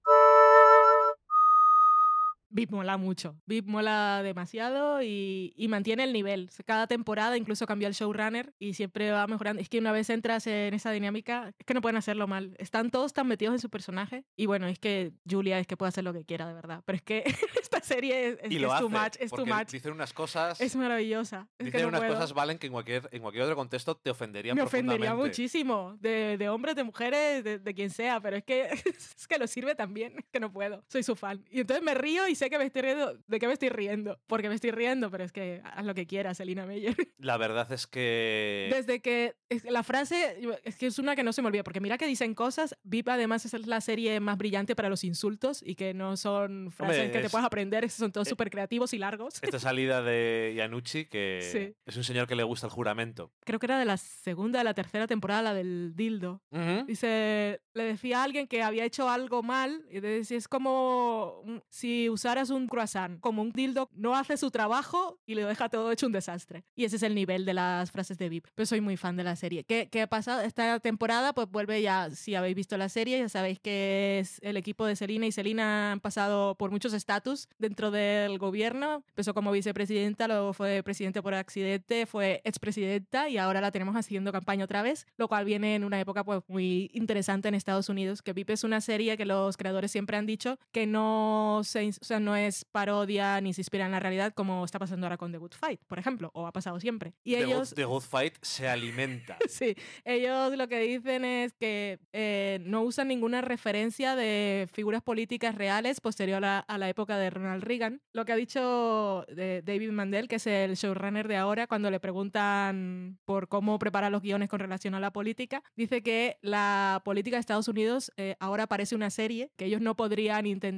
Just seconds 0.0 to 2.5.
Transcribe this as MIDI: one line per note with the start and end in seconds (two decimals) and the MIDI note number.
0.07 1.10 69
0.07 1.10 74
0.07 1.10 83
0.07 1.10 88
1.32 2.27 87